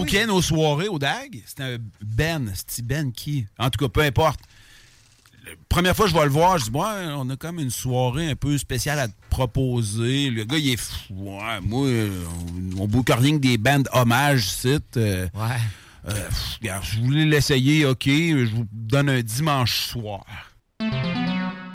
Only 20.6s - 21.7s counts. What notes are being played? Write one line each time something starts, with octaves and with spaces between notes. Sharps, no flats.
A3
C3
F3
B3
F#3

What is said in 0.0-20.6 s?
bouquait nos soirées au DAG, c'était un Ben. C'était Ben qui? En tout cas, peu importe. Première fois que je vais le voir, je dis, ouais, on a comme une soirée un peu spéciale à te proposer. Le gars, il est fou. Ouais, moi, euh, on, on rien que des bandes hommages, site. ouais. regarde, je voulais l'essayer, ok, je vous donne un dimanche soir.